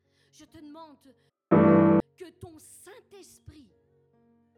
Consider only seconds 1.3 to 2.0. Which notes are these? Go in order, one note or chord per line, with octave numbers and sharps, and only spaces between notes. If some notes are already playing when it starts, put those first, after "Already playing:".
G2 E3 A3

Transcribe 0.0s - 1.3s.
Je te demande